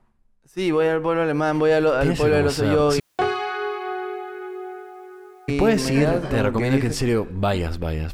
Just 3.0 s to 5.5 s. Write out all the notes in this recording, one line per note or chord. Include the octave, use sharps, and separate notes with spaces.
F#4 G#4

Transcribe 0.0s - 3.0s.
sí, voy al pueblo alemán, voy lo- al pueblo de los. Yogi.